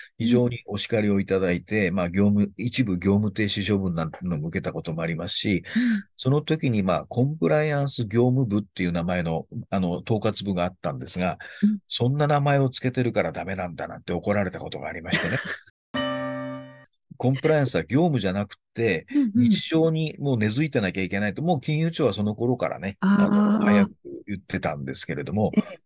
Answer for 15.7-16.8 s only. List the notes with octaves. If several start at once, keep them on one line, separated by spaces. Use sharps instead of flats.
C3 D5 A#6 F#7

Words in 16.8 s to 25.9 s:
コンプライアンスは業務じゃなくて、日常にもう根付いてなきゃいけないと、もう金融庁はその頃からね、早く言ってたんですけれども。